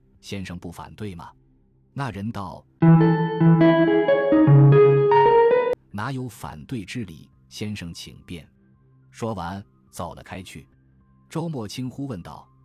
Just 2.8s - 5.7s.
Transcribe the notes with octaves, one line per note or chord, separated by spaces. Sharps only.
E3
A4
E3
E4
G#4
C#5
D#4
C#3
G#4
A#5
A#4
B4